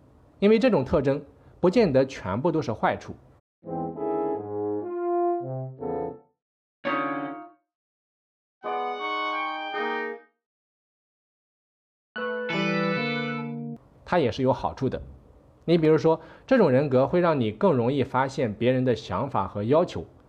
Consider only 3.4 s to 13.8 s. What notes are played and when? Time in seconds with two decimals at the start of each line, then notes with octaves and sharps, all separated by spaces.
3.65 E2 G#2 E3 G#3 C4
3.93 D2 D#3 C#4 E4 G#4 A4
4.35 G#2
4.82 F4
5.41 C3
5.79 G#1 E2 C#3 F3 B3 A4
6.85 D3 C#4 D#4 F4 C#5
8.64 G#3 B3 D5 F#5
9.00 D#4 C#6
9.33 G5
9.74 A#3 D#4 G#4
12.16 A3 B4 F#6
12.50 E3 G3 A4 B4 D6
12.96 D3 A#3